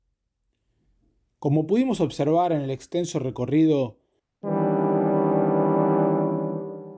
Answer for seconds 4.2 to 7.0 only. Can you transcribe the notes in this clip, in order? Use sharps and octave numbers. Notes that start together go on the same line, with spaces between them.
D#3 E3 G3 B3 C#4 D4